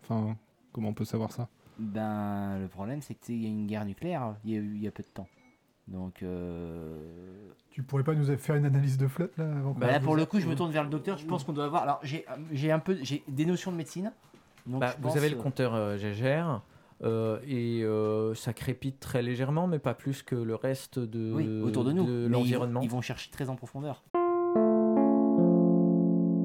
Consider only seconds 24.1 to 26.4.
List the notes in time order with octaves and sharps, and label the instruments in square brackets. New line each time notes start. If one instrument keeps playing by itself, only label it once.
[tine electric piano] F4
A3
C#4
F3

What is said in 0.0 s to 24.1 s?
Enfin, comment on peut savoir ça? Ben le problème c'est qu'il y a une guerre nucléaire il y a, eu- il y a peu de temps. Donc euh, Tu pourrais pas nous faire une analyse de flotte là avant Bah là pour le a- coup je me tourne vers le docteur, je pense qu'on doit avoir. Alors j'ai j'ai un peu j'ai des notions de médecine. Donc Bah, vous pense, avez le compteur euh, Gégère. euh, et euh, ça crépite très légèrement, mais pas plus que le reste de, oui, autour de nous. de ils- l'environnement. Ils, vont chercher très en profondeur.